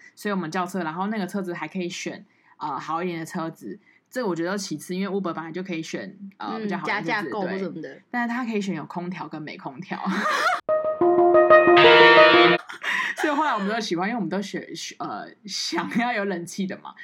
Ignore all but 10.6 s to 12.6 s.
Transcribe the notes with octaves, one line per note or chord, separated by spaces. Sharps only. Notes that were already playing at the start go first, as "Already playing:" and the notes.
D#5
D#5
F4
F4
D#5
D#5
F4
D#3
E3 A#4
A#4
D#5
F4